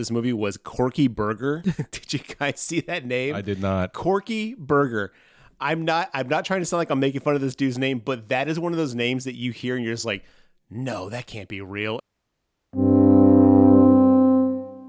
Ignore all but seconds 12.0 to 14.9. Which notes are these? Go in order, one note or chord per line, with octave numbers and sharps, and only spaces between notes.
G2 C4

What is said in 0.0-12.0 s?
this movie was Corky Burger? Did you guys see that name? I did not. Corky Burger. I'm not. I'm not trying to sound like I'm making fun of this dude's name, but that is one of those names that you hear and you're just like, no, that can't be real.